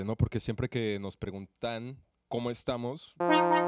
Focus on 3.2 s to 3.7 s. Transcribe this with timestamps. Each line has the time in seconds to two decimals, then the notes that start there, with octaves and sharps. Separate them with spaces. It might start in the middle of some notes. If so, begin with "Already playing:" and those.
Already playing: F3
3.28 D#4
3.50 D#4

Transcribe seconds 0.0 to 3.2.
¿no? Porque siempre que nos preguntan cómo estamos,